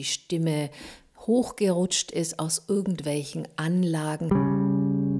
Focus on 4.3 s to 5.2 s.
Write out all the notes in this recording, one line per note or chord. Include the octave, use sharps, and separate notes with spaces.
C#3 G3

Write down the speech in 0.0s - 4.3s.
Stimme hochgerutscht ist aus irgendwelchen Anlagen